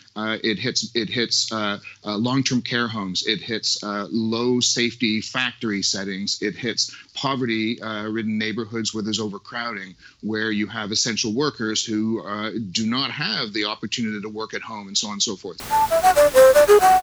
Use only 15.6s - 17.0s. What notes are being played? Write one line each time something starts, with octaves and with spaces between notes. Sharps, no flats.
A5
E5
F#5
D5
C5
D5
G#4
F#5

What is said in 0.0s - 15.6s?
Uh, it hits it hits uh, uh, long-term care homes. It hits uh, low safety factory settings. It hits poverty-ridden uh, neighborhoods where there's overcrowding, where you have essential workers who uh, do not have the opportunity to work at home, and so on and so forth.